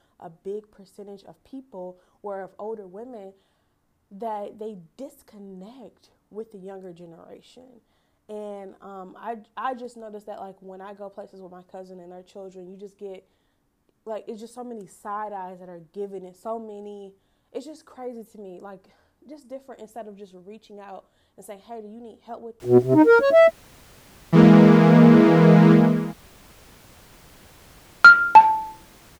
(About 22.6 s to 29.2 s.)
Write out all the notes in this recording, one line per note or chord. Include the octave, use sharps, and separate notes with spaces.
B2
C3
D#4
A#4
C#5
E5
E3 G#3 A#3
F6
A5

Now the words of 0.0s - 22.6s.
a big percentage of people, where of older women, that they disconnect with the younger generation. And um, I I just noticed that like when I go places with my cousin and their children, you just get like it's just so many side eyes that are given and so many. It's just crazy to me. Like just different instead of just reaching out and saying, "Hey, do you need help with